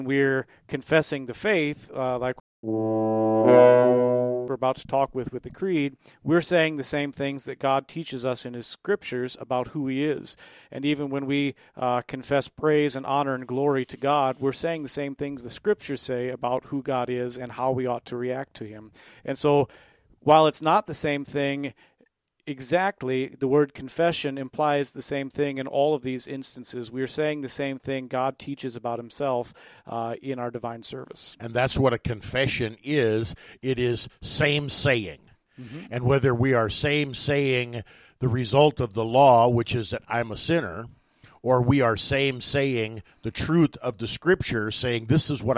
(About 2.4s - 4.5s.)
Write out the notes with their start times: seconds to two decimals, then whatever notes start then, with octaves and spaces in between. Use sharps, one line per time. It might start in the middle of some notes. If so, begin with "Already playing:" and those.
2.64 A2
3.44 B2
3.85 B2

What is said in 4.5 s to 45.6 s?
we're about to talk with with the creed, we're saying the same things that God teaches us in His scriptures about who He is. And even when we uh, confess praise and honor and glory to God, we're saying the same things the scriptures say about who God is and how we ought to react to Him. And so while it's not the same thing exactly the word confession implies the same thing in all of these instances. We are saying the same thing God teaches about himself uh, in our divine service. And that's what a confession is it is same saying. Mm-hmm. And whether we are same saying the result of the law, which is that I'm a sinner, or we are same saying the truth of the scripture, saying this is what